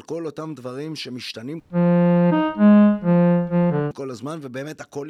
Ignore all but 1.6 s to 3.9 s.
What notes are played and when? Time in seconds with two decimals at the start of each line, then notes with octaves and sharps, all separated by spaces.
1.73 F3
2.32 D#4
2.58 G#3
3.04 F3
3.50 F3
3.71 D3